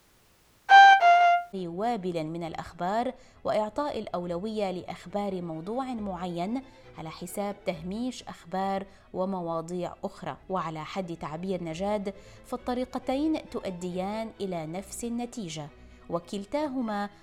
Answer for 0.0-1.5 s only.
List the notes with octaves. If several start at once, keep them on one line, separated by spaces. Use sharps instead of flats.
G5
F5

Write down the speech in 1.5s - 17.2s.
وابل من الأخبار وإعطاء الأولوية لأخبار موضوع معين على حساب تهميش أخبار ومواضيع أخرى. وعلى حد تعبير نجاد فالطريقتين تؤديان إلى نفس النتيجة وكلتاهما